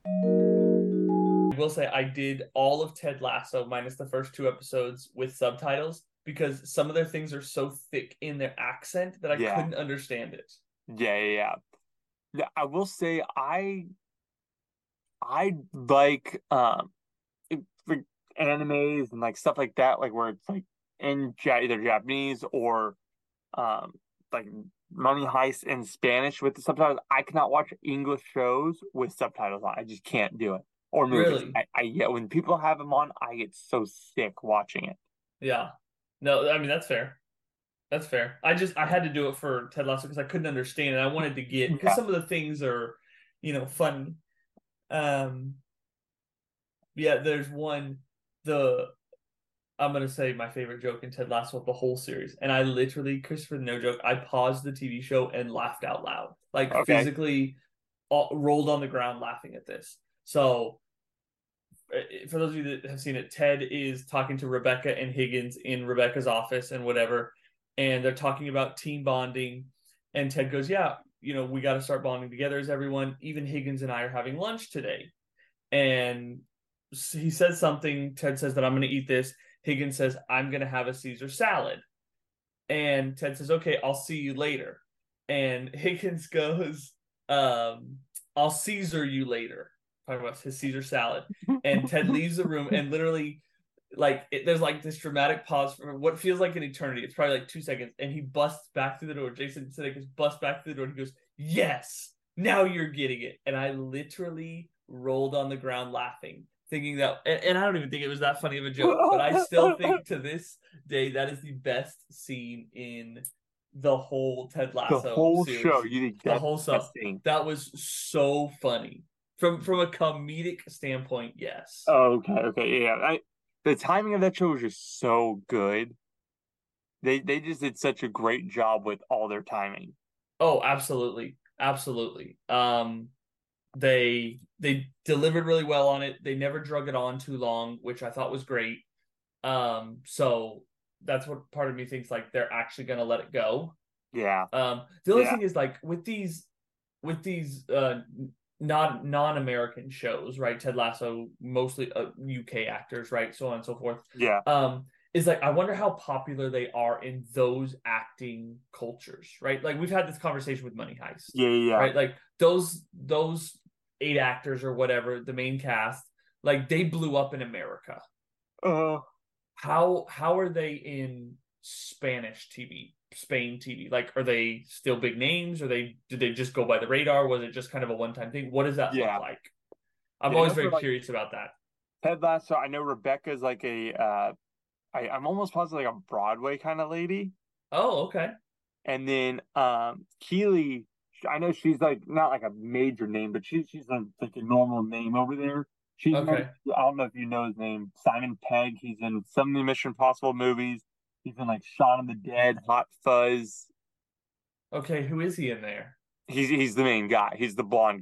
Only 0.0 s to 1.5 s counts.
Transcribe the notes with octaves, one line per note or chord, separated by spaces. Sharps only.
F#3 D#5
A#3 D#4 F#4 A#4
F#3 G#4
A#3 D#4 F#4
F#3
D#4 F#4
F#3 G#5
D#4 F#4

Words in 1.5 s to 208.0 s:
will say I did all of Ted Lasso minus the first two episodes with subtitles because some of their things are so thick in their accent that I Yeah. couldn't understand it. Yeah, yeah, yeah. I will say I I like um for animes and like stuff like that, like where it's like in either Japanese or um like Money Heist in Spanish with the subtitles. I cannot watch English shows with subtitles on. I just can't do it. Or movies. Really? I, I yeah, when people have them on, I get so sick watching it. Yeah. No, I mean that's fair. That's fair. I just I had to do it for Ted Lasso because I couldn't understand it. I wanted to get because Yeah. some of the things are, you know, fun. Um yeah, there's one the I'm gonna say my favorite joke in Ted Lasso of the whole series. And I literally, Christopher, no joke, I paused the TV show and laughed out loud. Like Okay. physically uh, rolled on the ground laughing at this. So for those of you that have seen it, Ted is talking to Rebecca and Higgins in Rebecca's office and whatever, and they're talking about team bonding. And Ted goes, "Yeah, you know, we got to start bonding together as everyone. Even Higgins and I are having lunch today." And he says something. Ted says that I'm going to eat this. Higgins says I'm going to have a Caesar salad. And Ted says, "Okay, I'll see you later." And Higgins goes, um, "I'll Caesar you later." Talking about his Caesar salad. And Ted leaves the room and literally, like, it, there's like this dramatic pause for what feels like an eternity. It's probably like two seconds, and he busts back through the door. Jason Sudeikis busts back through the door. And he goes, "Yes, now you're getting it." And I literally rolled on the ground laughing, thinking that, and, and I don't even think it was that funny of a joke, but I still think to this day that is the best scene in the whole Ted Lasso. The whole series. show. You think The whole stuff. That was so funny. From from a comedic standpoint, yes. Oh, okay, okay, yeah. I, the timing of that show was just so good. They they just did such a great job with all their timing. Oh, absolutely. Absolutely. Um they they delivered really well on it. They never drug it on too long, which I thought was great. Um so that's what part of me thinks like they're actually going to let it go. Yeah, Um the only Yeah. thing is like with these with these uh not non-American shows, right? Ted Lasso mostly uh, UK actors, right? So on and so forth. yeah, um is like I wonder how popular they are in those acting cultures, right? Like we've had this conversation with Money Heist, yeah, yeah. yeah. right? Like those those eight actors or whatever, the main cast, like they blew up in America. Uh, How how are they in Spanish TV, Spain TV? Like are they still big names? Or they did they just go by the radar? Was it just kind of a one time thing? What does that Yeah. look like? I'm Yeah, always very like- curious about that. Ted Lasso. I know Rebecca's like a. Uh, I, I'm almost positive like a Broadway kind of lady. Oh, okay. And then um Keeley, I know she's like not like a major name, but she's she's a, like a normal name over there. She's Okay. I don't know if you know his name, Simon Pegg. He's in some of the Mission Impossible movies. He's in like Shaun of the Dead, Hot Fuzz. Okay, who is he in there? He's he's the main guy. He's the blonde